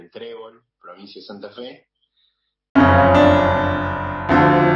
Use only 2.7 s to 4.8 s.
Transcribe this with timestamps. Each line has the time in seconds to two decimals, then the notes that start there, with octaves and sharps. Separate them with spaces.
2.75 F#1 F2 C#3 C#4
3.14 D4
4.29 D2 D3 F3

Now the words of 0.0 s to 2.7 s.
el Trébol, provincia de Santa Fe.